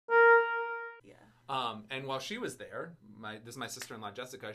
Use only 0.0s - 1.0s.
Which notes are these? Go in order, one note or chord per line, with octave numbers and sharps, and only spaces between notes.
A#4